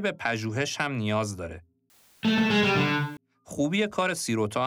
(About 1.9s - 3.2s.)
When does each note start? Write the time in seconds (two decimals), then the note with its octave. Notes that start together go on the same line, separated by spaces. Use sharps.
2.25 A3
2.38 A3
2.50 G#3
2.64 G3
2.76 D3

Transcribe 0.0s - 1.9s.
به پژوهش هم نیاز داره.